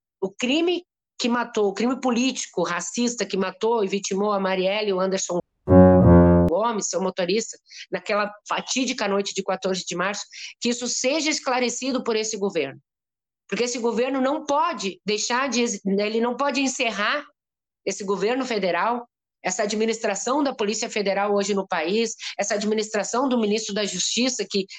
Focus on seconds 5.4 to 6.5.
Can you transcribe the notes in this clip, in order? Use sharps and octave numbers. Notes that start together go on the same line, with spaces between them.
F#2
F2